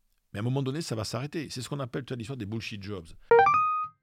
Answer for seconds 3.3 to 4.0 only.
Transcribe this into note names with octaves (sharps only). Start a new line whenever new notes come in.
A#4
G5
D6
D#6